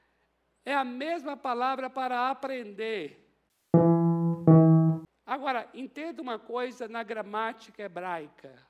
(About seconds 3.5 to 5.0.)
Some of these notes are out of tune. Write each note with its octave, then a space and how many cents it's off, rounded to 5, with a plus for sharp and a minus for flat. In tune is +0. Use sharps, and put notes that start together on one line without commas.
E3 +30
E3 -35